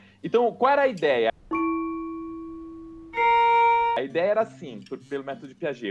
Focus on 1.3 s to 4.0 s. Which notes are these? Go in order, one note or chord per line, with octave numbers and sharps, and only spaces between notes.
E4 C#6 D7
A#4 C7 C#7